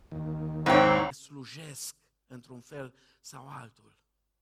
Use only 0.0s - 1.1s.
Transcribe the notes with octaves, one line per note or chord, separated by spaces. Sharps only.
D#2
C2 G#2 C4 E4 C#5 G5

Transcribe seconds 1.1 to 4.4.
slujesc într-un fel sau altul.